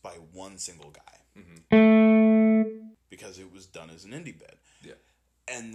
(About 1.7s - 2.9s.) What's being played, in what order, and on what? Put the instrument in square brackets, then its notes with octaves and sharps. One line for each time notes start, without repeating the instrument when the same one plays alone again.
[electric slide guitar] A3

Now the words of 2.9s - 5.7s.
because it was done as an indie bid Yeah. and